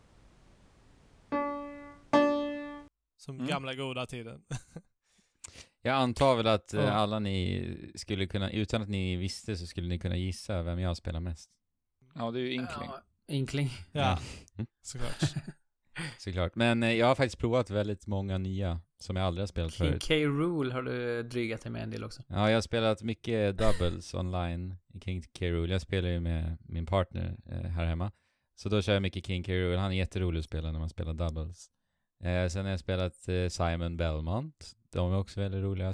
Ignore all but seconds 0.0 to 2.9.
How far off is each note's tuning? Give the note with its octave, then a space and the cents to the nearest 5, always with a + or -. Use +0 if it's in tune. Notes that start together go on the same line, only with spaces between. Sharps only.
D4 -40
D4 -20